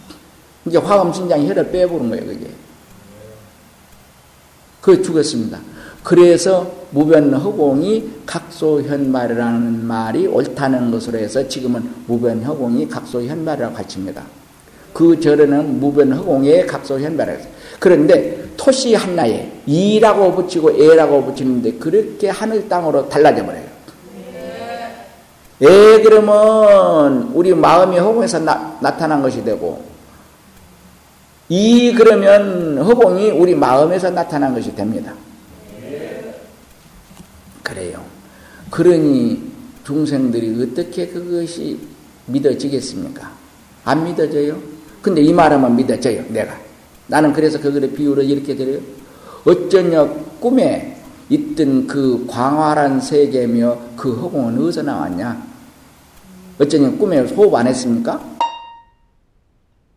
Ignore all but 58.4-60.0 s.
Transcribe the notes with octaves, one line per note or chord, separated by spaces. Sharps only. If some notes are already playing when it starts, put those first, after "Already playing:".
A#5